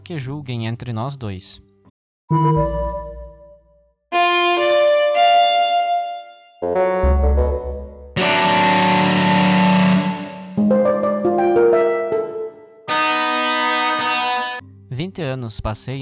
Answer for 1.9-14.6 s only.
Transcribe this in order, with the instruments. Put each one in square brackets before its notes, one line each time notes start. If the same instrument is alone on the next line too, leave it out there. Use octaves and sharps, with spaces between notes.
[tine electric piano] D#3 E4 [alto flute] B5
[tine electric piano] A#4
[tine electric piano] A#1 [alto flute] D5
[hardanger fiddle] F4
D5
F5
[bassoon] F2
F#3
[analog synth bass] C#2
[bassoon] D3
B2
[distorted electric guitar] F#3 D4
[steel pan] G#3
C5
D5
D5
F4
G5
A#4
E5
A4
[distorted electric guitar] B3 [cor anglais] D#4
[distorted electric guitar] B3